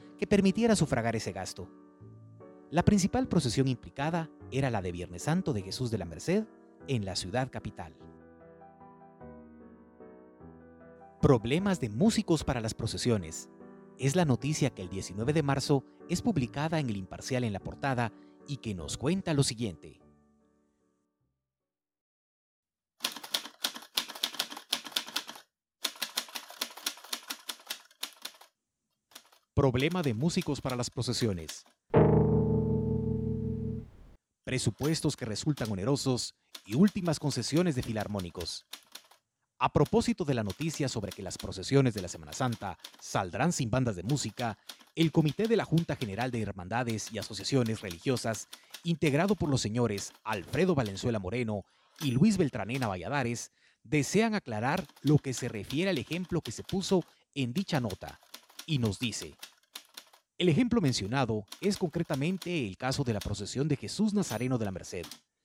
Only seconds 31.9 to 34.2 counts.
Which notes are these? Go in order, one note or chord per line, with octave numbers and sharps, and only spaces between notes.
D#2 A#2 D#3 G#3 A#3 A4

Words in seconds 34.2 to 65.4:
Presupuestos que resultan onerosos y últimas concesiones de filarmónicos. A propósito de la noticia sobre que las procesiones de la Semana Santa saldrán sin bandas de música, el Comité de la Junta General de Hermandades y Asociaciones Religiosas, integrado por los señores Alfredo Valenzuela Moreno y Luis Beltranena Valladares, desean aclarar lo que se refiere al ejemplo que se puso en dicha nota, y nos dice, el ejemplo mencionado es concretamente el caso de la procesión de Jesús Nazareno de la Merced.